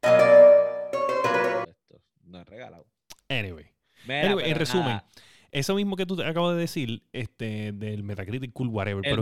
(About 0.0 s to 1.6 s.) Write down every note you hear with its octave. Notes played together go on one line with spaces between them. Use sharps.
B2 F#3 A#3 D#5
D5
C#5
C5
A#2 F#3 A#3 B4
B4
C#5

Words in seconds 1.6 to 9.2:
esto. No es regalado. Anyway, Mira, Anyway, en resumen, nada, eso mismo que tú te acabas de decir, este, del Metacritic Cool Whatever, el pero